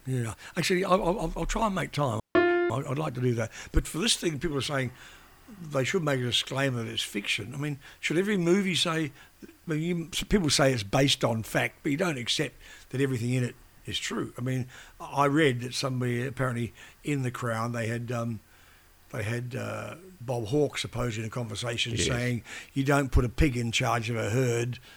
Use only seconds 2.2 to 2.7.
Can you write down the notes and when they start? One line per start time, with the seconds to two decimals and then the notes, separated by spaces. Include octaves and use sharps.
2.35 F4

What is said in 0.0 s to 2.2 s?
Yeah, actually, I'll, I'll, I'll try and make time.